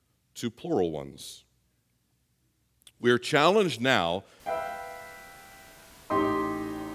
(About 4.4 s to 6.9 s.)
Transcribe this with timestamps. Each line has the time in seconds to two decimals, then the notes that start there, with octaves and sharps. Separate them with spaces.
4.46 B4 E5 F5 G5
6.10 A1 D#4 G4 D#5 C6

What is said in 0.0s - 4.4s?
to plural ones. We are challenged now